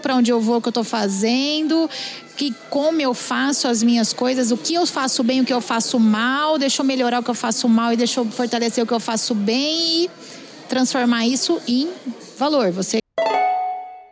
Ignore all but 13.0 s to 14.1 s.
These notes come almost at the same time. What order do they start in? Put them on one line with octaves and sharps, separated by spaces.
E5 A#5 A5 G#4 F#5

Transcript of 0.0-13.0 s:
para onde eu vou, o que eu estou fazendo, que como eu faço as minhas coisas, o que eu faço bem, o que eu faço mal, deixa eu melhorar o que eu faço mal e deixa eu fortalecer o que eu faço bem e transformar isso em valor. Você